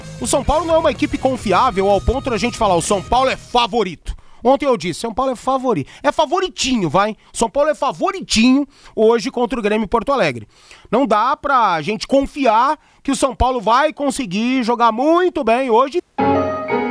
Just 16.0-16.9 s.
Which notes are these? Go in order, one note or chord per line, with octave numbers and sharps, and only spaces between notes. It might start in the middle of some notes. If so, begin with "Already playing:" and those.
F#2 C3 A3 C#4 G#5
D#5
B3 G#4 A#4 C#7